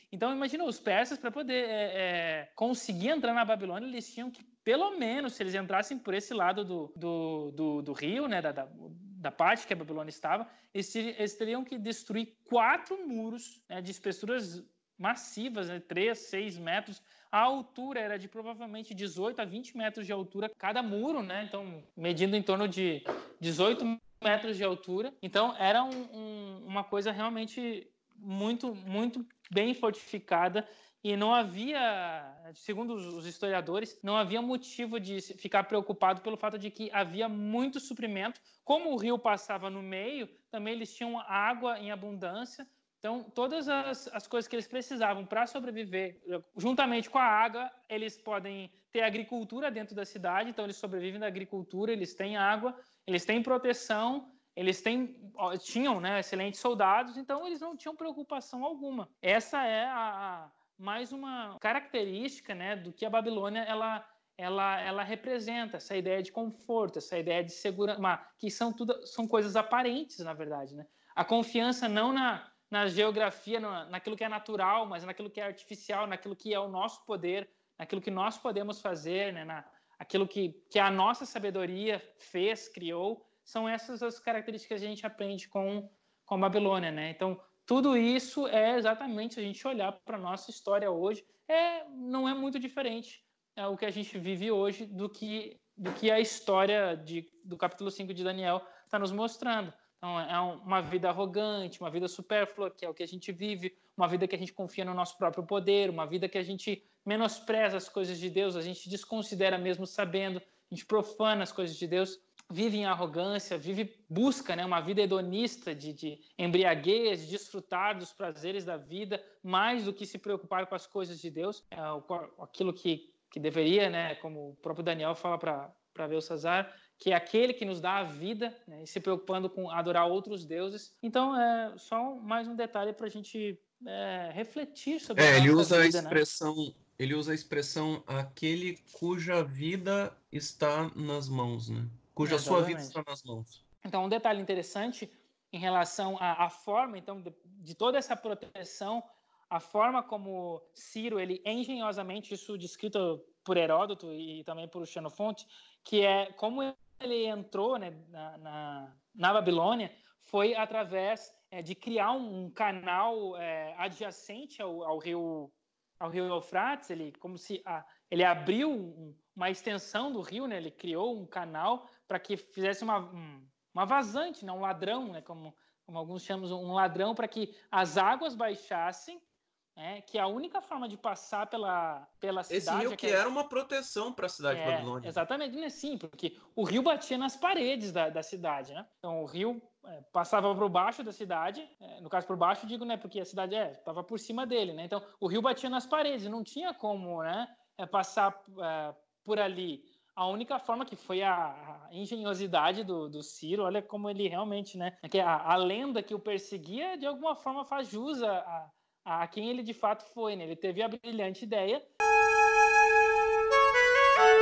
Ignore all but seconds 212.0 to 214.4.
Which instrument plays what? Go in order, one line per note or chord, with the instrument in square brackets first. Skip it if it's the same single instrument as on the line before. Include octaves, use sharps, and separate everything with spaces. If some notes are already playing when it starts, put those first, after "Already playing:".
Already playing: [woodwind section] A4 [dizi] G#5
[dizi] C#5
B4
C#5
[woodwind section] A4 [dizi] F#5